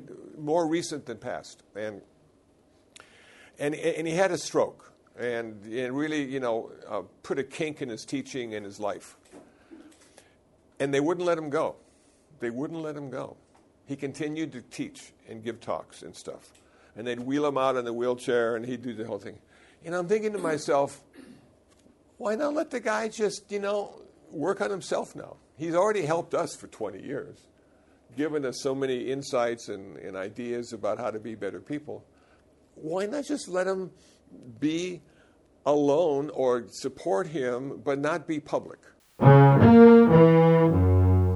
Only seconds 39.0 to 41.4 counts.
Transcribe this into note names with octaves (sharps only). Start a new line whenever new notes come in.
C#3
A#3
E3
F#2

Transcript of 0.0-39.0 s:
More recent than past, and and and he had a stroke, and it really, you know, uh, put a kink in his teaching and his life. And they wouldn't let him go. They wouldn't let him go. He continued to teach and give talks and stuff, and they'd wheel him out in the wheelchair, and he'd do the whole thing. And I'm thinking to myself, why not let the guy just, you know, work on himself now? He's already helped us for 20 years, given us so many insights and, and ideas about how to be better people. Why not just let him be alone or support him, but not be public?